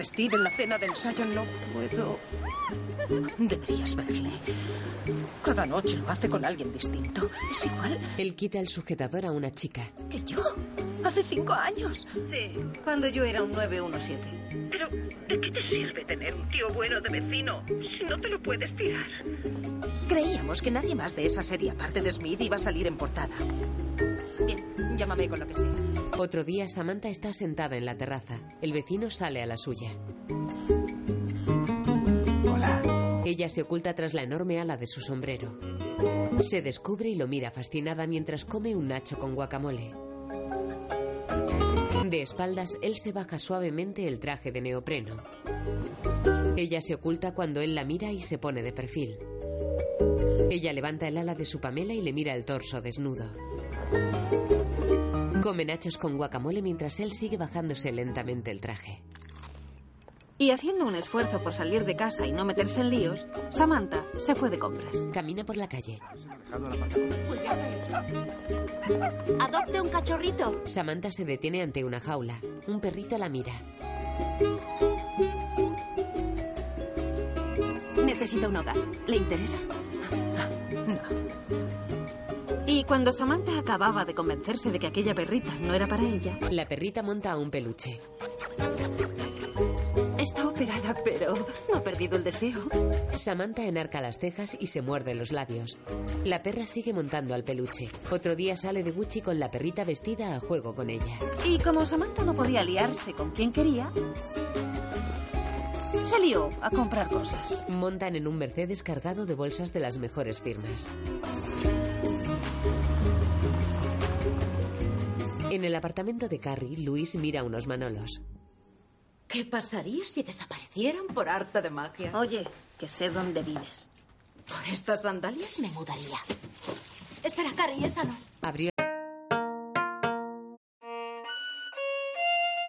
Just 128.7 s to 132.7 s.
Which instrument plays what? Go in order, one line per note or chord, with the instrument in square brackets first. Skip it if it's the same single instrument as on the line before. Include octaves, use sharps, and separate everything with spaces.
[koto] D#4
A#3
F4
A#3
[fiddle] A#3
F#6
C#5
F5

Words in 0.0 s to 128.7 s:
Steve en la cena de ensayo no puedo. Deberías verle. Cada noche lo hace con alguien distinto. Es igual Él quita el sujetador a una chica. que yo. Hace cinco años. sí. Cuando yo era un 917. Pero, ¿de qué te sirve tener un tío bueno de vecino si no te lo puedes tirar? Creíamos que nadie más de esa serie, aparte de Smith, iba a salir en portada. Bien, llámame con lo que sea. Otro día Samantha está sentada en la terraza. El vecino sale a la suya. Hola. Ella se oculta tras la enorme ala de su sombrero. Se descubre y lo mira fascinada mientras come un nacho con guacamole. De espaldas, él se baja suavemente el traje de neopreno. Ella se oculta cuando él la mira y se pone de perfil. Ella levanta el ala de su pamela y le mira el torso desnudo. Come nachos con guacamole mientras él sigue bajándose lentamente el traje. Y haciendo un esfuerzo por salir de casa y no meterse en líos, Samantha se fue de compras. Camina por la calle. Adopte un cachorrito. Samantha se detiene ante una jaula. Un perrito la mira. Necesita un hogar. ¿Le interesa? Y cuando Samantha acababa de convencerse de que aquella perrita no era para ella, La perrita monta a un peluche. Está operada, pero no ha perdido el deseo. Samantha enarca las cejas y se muerde los labios. La perra sigue montando al peluche. Otro día sale de Gucci con la perrita vestida a juego con ella. y como Samantha no podía liarse con quien quería, se lió a comprar cosas. Montan en un Mercedes cargado de bolsas de las mejores firmas. En el apartamento de Carrie, Luis mira unos manolos. ¿Qué pasaría si desaparecieran por arte de magia? Oye, que sé dónde vives. Por estas sandalias me mudaría. Espera, Carrie, esa no. Abrió